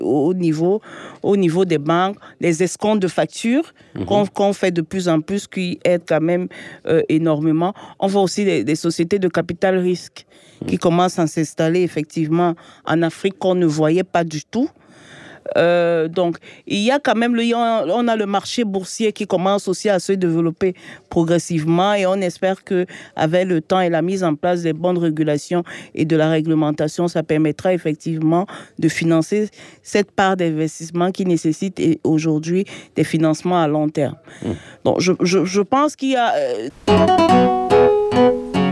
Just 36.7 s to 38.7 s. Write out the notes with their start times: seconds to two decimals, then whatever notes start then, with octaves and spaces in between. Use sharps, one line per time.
36.87 F#2 C#3 F#3 G#4
36.97 E4
37.08 F#4
37.18 E4
37.29 B2 F#3 B3 F#4
37.70 E2 B2 B3 G#4
38.12 B2 B3
38.54 C#3 F#3 C#4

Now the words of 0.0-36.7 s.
au, niveau, au niveau des banques, des escomptes de factures mhm. qu'on fait de plus en plus, qui aident quand même euh, énormément. On voit aussi des, sociétés de capital risque qui mhm. commencent à s'installer, effectivement, en Afrique qu'on ne voyait pas du tout. Euh, donc, il y a quand même le, on a le marché boursier qui commence aussi à se développer progressivement et on espère que avec le temps et la mise en place des bonnes régulations et de la réglementation, ça permettra effectivement de financer cette part d'investissement qui nécessite aujourd'hui des financements à long terme. Mmh. Donc, je, je, je pense qu'il y a euh,